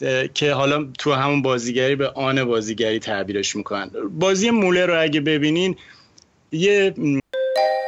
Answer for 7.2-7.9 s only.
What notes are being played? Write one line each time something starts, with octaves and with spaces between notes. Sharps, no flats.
C5
D#5 G5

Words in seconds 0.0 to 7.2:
که حالا تو همون بازیگری به آن بازیگری تعبیرش می‌کنن. بازی مولر رو اگه ببینین یه